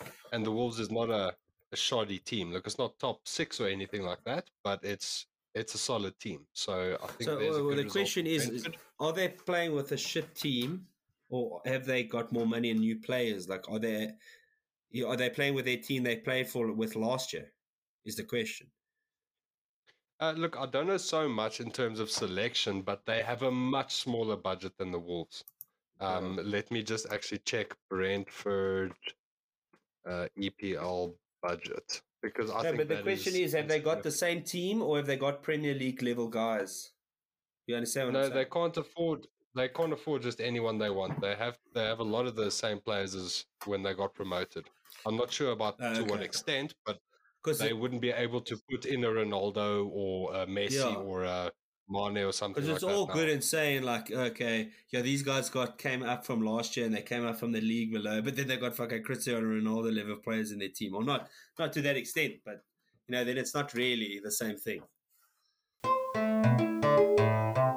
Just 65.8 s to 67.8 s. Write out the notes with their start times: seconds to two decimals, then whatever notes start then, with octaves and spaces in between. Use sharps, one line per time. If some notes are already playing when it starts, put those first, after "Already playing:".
65.84 C5
66.15 A3
66.44 B2
66.58 E4
66.82 D3
66.97 G#4
67.18 A2
67.55 C3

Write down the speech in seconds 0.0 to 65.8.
and the Wolves is not a, a shoddy team. Look, it's not top six or anything like that, but it's it's a solid team. So I think So there's a well, the question is, is: Are they playing with a shit team, or have they got more money and new players? Like, are they are they playing with their team they played for with last year? Is the question. Uh, look, I don't know so much in terms of selection, but they have a much smaller budget than the Wolves. Um, Let me just actually check Brentford uh, EPL budget because I no, think but the question is, have they got the same team or have they got Premier League level guys? You understand what No, I'm they saying? can't afford. They can't afford just anyone they want. They have they have a lot of the same players as when they got promoted. I'm not sure about Oh, to what extent, but Because they wouldn't be able to put in a Ronaldo or a Messi Yeah. or a Mane or something Because like it's that. all now. good in saying like, okay, yeah, these guys got came up from last year and they came up from the league below, but then they got fucking Cristiano Ronaldo the level players in their team, or not, not to that extent, but you know, then it's not really the same thing.